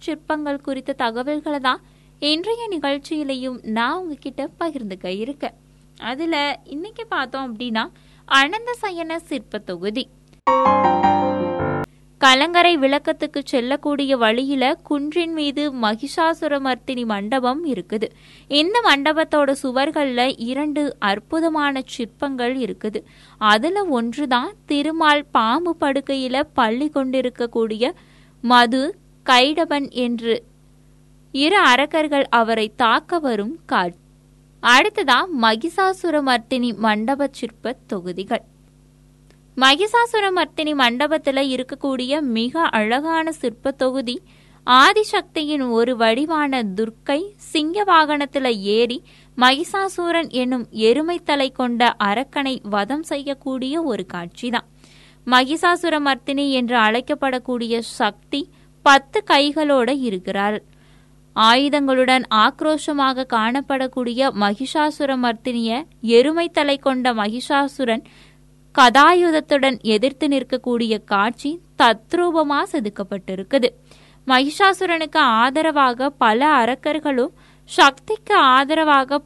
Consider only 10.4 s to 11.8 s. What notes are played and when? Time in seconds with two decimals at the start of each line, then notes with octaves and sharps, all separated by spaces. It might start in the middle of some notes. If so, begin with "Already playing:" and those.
10.47 C4 A#5 C#6
10.65 G2 G#5 C6
10.84 F3 G5 A#5
11.03 G2 G5 A#5
11.22 C4
11.40 F3
11.59 G1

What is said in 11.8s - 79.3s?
கலங்கரை விளக்கத்துக்கு செல்லக்கூடிய வழியில குன்றின் மீது மகிஷாசுரமர்த்தினி மண்டபம் இருக்குது. இந்த மண்டபத்தோட சுவர்கள்ல இரண்டு அற்புதமான சிற்பங்கள் இருக்குது. அதுல ஒன்றுதான் திருமால் பாம்பு படுக்கையில பள்ளி கொண்டிருக்கக்கூடிய மது கைடபன் என்று. இரு அரக்கர்கள் அவரை தாக்க வரும் காட்சி அடுத்ததா மகிஷாசுரமர்த்தினி மண்டப சிற்ப தொகுதிகள். மகிஷாசுரமர்த்தினி மண்டபத்தில் இருக்கக்கூடிய மிக அழகான சிற்ப தொகுதி ஆதிசக்தியின் ஒரு வடிவான துர்க்கை சிங்க வாகனத்தில் ஏறி மகிஷாசூரன் என்னும் எருமைத்தலை கொண்ட அரக்கனை வதம் செய்யக்கூடிய ஒரு காட்சிதான். மகிஷாசுரமர்த்தினி என்று அழைக்கப்படக்கூடிய சக்தி பத்து கைகளோட இருக்கிறார். ஆயுதங்களுடன் ஆக்ரோஷமாக காணப்படக்கூடிய மகிஷாசுரமர்த்தினிய எருமை தலை கொண்ட மகிஷாசுரன் கதாயுதத்துடன் எதிர்த்து நிற்கக்கூடிய காட்சி தத்ரூபமா செதுக்கப்பட்டிருக்குது. மகிஷாசுரனுக்கு ஆதரவாக பல அரக்கர்களும் சக்திக்கு ஆதரவாக